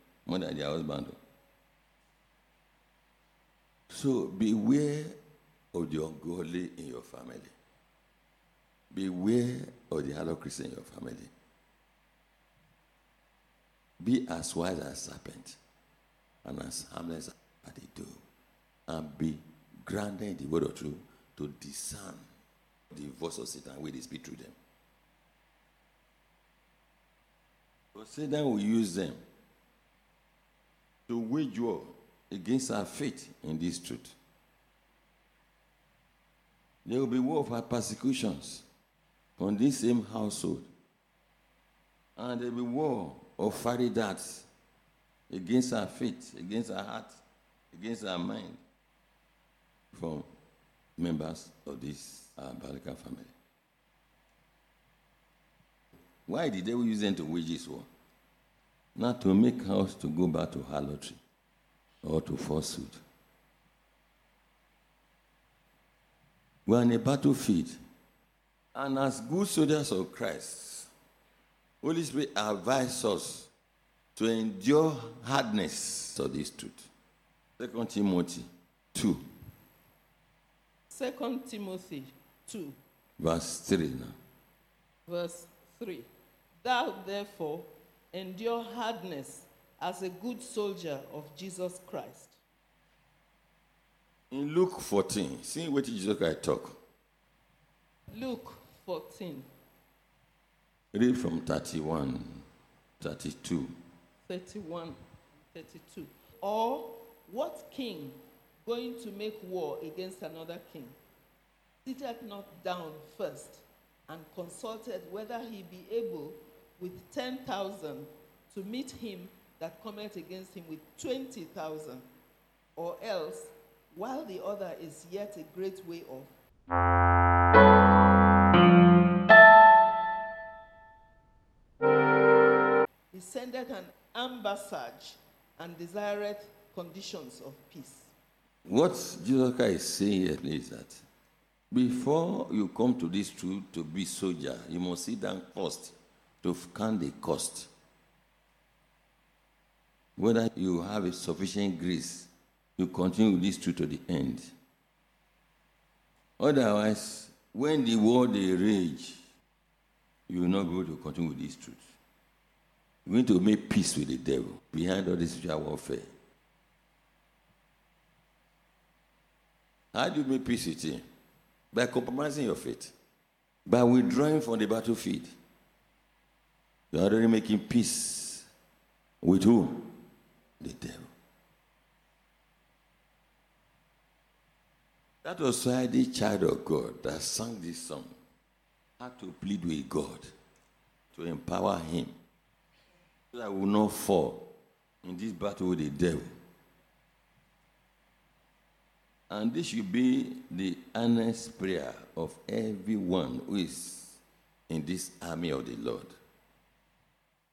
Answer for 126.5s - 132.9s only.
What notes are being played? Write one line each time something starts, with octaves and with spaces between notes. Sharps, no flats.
F2
G3 A4 B4 C#5
F3
E5 A5
D3 G3 C4 A#4